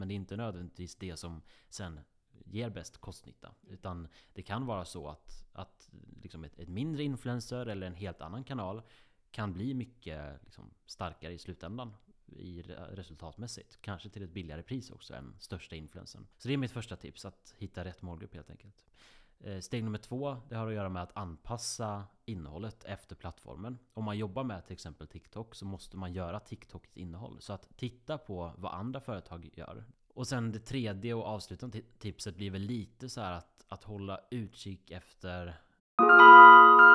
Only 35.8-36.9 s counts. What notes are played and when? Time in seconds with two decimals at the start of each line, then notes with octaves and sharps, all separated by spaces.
35.99 A#3 F4 G#4 D#6
36.09 F6
36.19 B5 D#6
36.79 F6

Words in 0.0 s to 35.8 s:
Men det är inte nödvändigtvis det som sen ger bäst kostnytta. Utan det kan vara så att, att liksom ett, ett mindre influencer eller en helt annan kanal kan bli mycket liksom, starkare i slutändan i resultatmässigt. Kanske till ett billigare pris också än största influensen. Så det är mitt första tips, att hitta rätt målgrupp helt enkelt. Eh, steg nummer två, det har att göra med att anpassa innehållet efter plattformen. Om man jobbar med till exempel TikTok så måste man göra TikToks innehåll. Så att titta på vad andra företag gör. Och sen det tredje och avslutande tipset blir väl lite så att, att hålla utkik efter